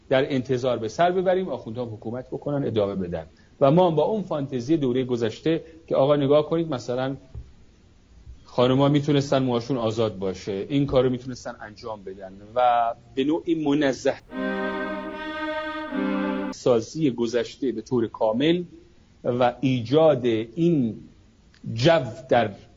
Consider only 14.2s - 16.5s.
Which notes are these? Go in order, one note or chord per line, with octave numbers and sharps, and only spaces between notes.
G3 C4 D#4
D#4
G3 C4 D4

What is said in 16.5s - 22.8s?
سازی گذشته به طور کامل و ایجاد این جو در